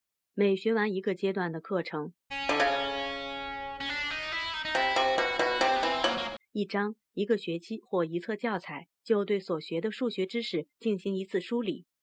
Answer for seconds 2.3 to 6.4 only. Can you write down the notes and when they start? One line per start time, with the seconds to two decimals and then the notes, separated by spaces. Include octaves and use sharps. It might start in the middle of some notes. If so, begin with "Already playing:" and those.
Already playing: C#4
2.49 D3
2.60 C#3
3.80 C#4
3.89 D4
4.10 D#4
4.32 E4
4.54 D#4
4.65 D#4
4.75 C3 E4
4.96 C3 F#4
5.18 B2 F#4
5.39 B2 F#4
5.61 C3 C4
5.76 B3
5.83 E3 C4
6.04 F#3 A#3
6.18 A#3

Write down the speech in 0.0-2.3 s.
每学完一个阶段的课程、